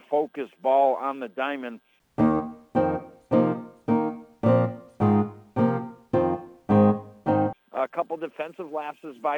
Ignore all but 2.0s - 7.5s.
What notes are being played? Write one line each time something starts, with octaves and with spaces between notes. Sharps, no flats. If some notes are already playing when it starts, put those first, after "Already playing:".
D#2 D#3 A#3 D#4
F2 D#3 C4 D#4
C3 F3 A#3 D#4
D#3 A#3 D#4
A#2 F3 C4
G#2 D#3 G#3 F4
C3 F3 A#3
F2 D#3 C4 F4
G#2 D#3 G#3 C4
G#2 D#3 C4 D#4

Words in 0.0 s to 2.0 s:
focused ball on the diamond.